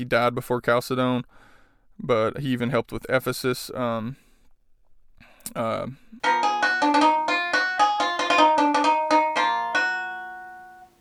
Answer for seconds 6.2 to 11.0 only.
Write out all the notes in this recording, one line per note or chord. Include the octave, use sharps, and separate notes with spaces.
F3 B3 A#4
G#4
F#4
D4
D4
D#4
F4
F#4
G#4
F4
F4
F4
D#4
D4
D4
D#4
D#4
F3 A#3 F4
F#4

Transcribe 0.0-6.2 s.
died before Chalcedon, but he even helped with Ephesus. Um, uh,